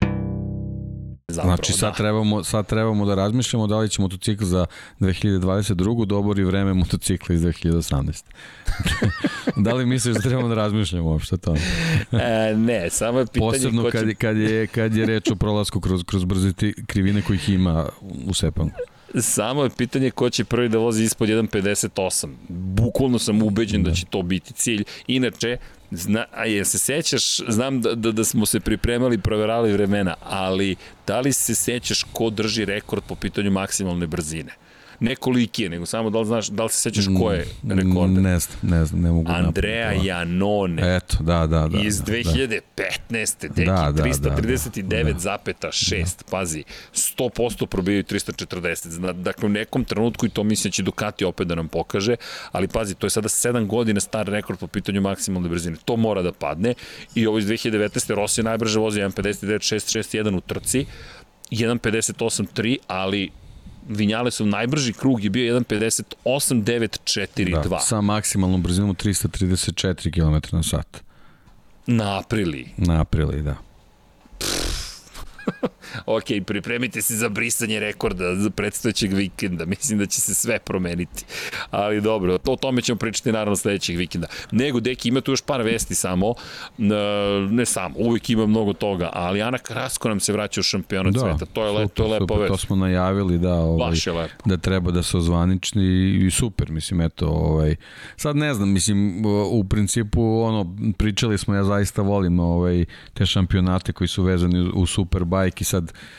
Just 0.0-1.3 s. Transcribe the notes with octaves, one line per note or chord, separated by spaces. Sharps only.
C2 G2 E3